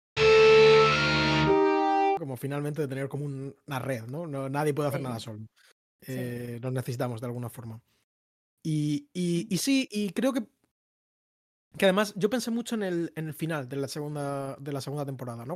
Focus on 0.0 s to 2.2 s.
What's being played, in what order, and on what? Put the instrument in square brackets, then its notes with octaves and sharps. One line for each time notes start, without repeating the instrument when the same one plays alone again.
[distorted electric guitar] D2 C5 [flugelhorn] A4 [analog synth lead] E6
[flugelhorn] D#4 [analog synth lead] F6
[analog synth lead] G4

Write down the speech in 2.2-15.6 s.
Como finalmente de tener como una red, ¿no? no nadie puede hacer nada solo. Eh, Nos necesitamos de alguna forma. Y, y, sí, y creo que. Que además yo pensé mucho en el, en el final de la, segunda, de la segunda temporada, ¿no?